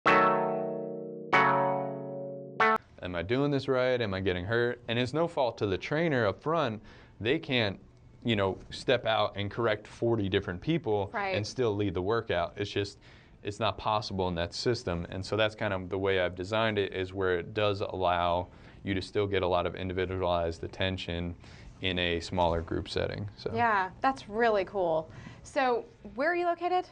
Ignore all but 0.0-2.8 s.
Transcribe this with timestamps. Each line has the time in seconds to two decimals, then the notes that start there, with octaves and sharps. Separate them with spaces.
0.06 D#3 F#3 A3 E5
1.33 C#3 F#3 A3 F#5
2.60 A3 F#5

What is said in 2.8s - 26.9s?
am i doing this right? Am i getting hurt? And it's no fault to the trainer up front. They can't you know step out and correct 40 different people right. and still lead the workout. It's just it's not possible in that system. And so that's kind of the way I've designed it is where it does allow you to still get a lot of individualized attention in a smaller group setting. So Yeah, that's really cool. So where are you located?